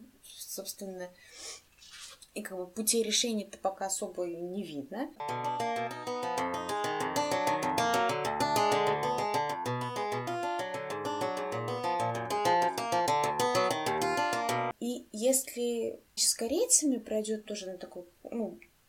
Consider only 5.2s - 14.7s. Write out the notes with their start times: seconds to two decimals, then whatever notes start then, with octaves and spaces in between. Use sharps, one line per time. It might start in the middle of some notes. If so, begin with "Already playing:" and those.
Already playing: D3
5.29 B2
5.44 D4
5.60 A#3
5.76 B2
5.91 D#4
6.07 B3
6.23 F3
6.38 F2
6.54 D#4
6.69 G#3
6.84 D#3
7.00 F2
7.16 D4
7.31 F#3
7.47 D#3
7.63 F2
7.78 A#3
7.94 F#3
8.09 D3
8.25 D2
8.40 D4
8.56 G#3
8.72 D3
8.87 D2
9.03 B3
9.18 G#3
9.34 D3
9.49 F2
9.66 B2
9.81 B3
9.96 G#3
10.12 B2
10.27 F4
10.43 D4
10.59 F#3
10.74 D3
10.90 G#2
11.05 D4
11.21 F#3
11.37 G#2
11.52 A#2
11.68 B3
11.84 F3
12.00 A#2
12.15 F#2
12.30 G#3
12.45 F3
12.62 F#2
12.78 A#3
12.92 F3
13.08 D3
13.24 D2
13.39 B3
13.55 F#3
13.70 D#3
13.86 D#2
14.02 F4
14.17 D4
14.33 A#3
14.49 B2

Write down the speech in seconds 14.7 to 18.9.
И если с корейцами пройдет тоже на такой, ну,